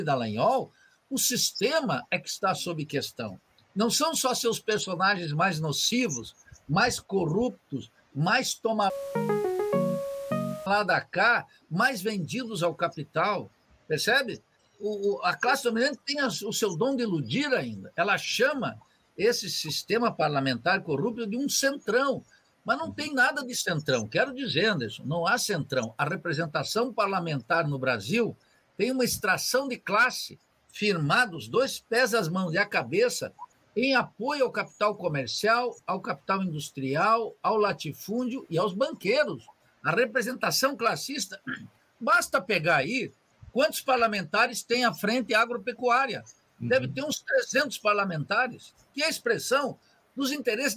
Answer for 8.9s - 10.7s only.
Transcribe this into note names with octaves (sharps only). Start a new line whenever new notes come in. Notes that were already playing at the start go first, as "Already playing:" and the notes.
Already playing: C#5
D#3 G#3 A#4
G#4
F#4
G#4
D#3 F#3 A#3 C#5
C#3 F#3 A#3 D#5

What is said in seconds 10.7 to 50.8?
lá da cá, mais vendidos ao capital. Percebe? O, a classe dominante tem o seu dom de iludir ainda. Ela chama esse sistema parlamentar corrupto de um centrão. Mas não tem nada de centrão. Quero dizer, Anderson, não há centrão. A representação parlamentar no Brasil tem uma extração de classe firmados, dois pés às mãos e a cabeça, em apoio ao capital comercial, ao capital industrial, ao latifúndio e aos banqueiros. A representação classista, basta pegar aí quantos parlamentares tem a frente agropecuária. Deve uhum. ter uns 300 parlamentares, que é a expressão dos interesses